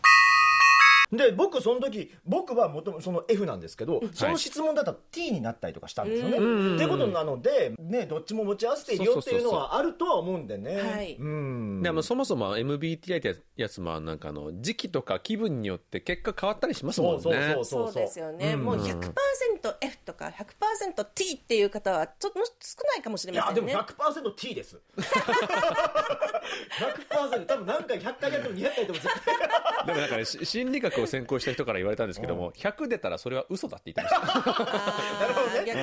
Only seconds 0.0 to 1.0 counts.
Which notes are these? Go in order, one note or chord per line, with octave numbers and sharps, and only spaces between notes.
C#6 D#6 A#6 B6 D#7 E7
C#6 A#6 D#7 E7
E6 G#6 C#7